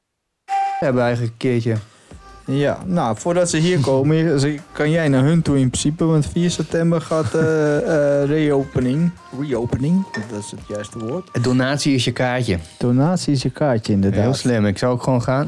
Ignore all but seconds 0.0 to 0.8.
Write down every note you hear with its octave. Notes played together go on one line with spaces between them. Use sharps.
G5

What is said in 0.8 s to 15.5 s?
hebben eigenlijk een keertje. Ja, nou, voordat ze hier komen, kan jij naar hun toe in principe. Want 4 september gaat reopening. Reopening, dat is het juiste woord. Donatie is je kaartje. Donatie is je kaartje inderdaad. Heel slim. Ik zou ook gewoon gaan.